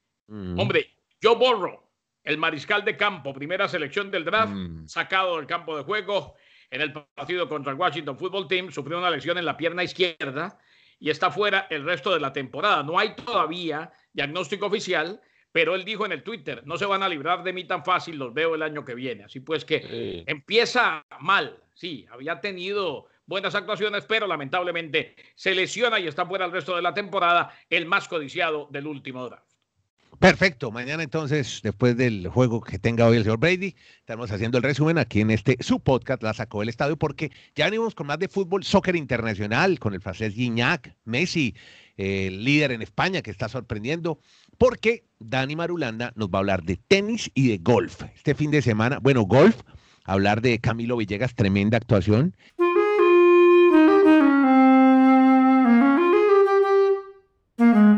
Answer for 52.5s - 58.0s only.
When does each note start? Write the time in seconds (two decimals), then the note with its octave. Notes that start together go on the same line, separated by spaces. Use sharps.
52.59 F4
52.76 G#4
52.99 F4
53.72 D#4
53.88 G4
54.04 D#4
54.21 C#4
54.44 C4
55.65 A#3
55.81 C#4
55.97 F4
56.13 G#4
56.29 G4
56.45 G4
56.62 G4
57.59 A#3
57.74 G#3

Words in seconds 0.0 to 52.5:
Mm. Hombre, Joe Borro, el mariscal de campo, primera selección del draft, mm. sacado del campo de juego en el partido contra el Washington Football Team, sufrió una lesión en la pierna izquierda y está fuera el resto de la temporada. No hay todavía diagnóstico oficial, pero él dijo en el Twitter, no se van a librar de mí tan fácil, los veo el año que viene. Así pues que empieza mal, sí, había tenido buenas actuaciones, pero lamentablemente se lesiona y está fuera el resto de la temporada, el más codiciado del último draft. Perfecto. Mañana entonces, después del juego que tenga hoy el señor Brady, estamos haciendo el resumen aquí en este su podcast, la sacó del estadio, porque ya venimos con más de fútbol, soccer internacional, con el francés Guignac, Messi, el líder en España que está sorprendiendo, porque Dani Marulanda nos va a hablar de tenis y de golf. Este fin de semana, bueno, golf, hablar de Camilo Villegas, tremenda actuación.